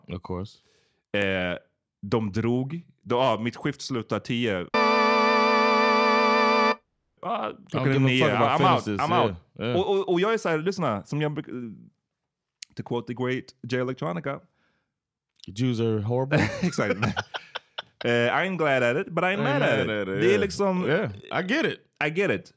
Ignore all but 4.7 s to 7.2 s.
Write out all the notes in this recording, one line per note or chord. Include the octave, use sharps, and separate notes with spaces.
A3 B3 D5 D6